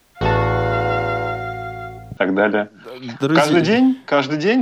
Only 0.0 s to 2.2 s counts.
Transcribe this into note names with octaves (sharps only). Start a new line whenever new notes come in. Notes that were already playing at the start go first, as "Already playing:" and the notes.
A1 E2 F#4 F5 A5